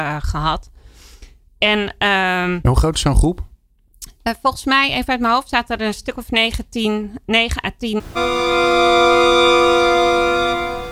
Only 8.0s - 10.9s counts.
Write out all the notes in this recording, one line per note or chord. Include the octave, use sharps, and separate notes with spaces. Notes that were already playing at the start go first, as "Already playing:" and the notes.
B3 F4 F5 D6 D#6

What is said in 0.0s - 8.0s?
gehad. En, ehm, hoe groot is zo'n groep? volgens mij, even uit mijn hoofd, staat er een stuk of 19, 9 à 10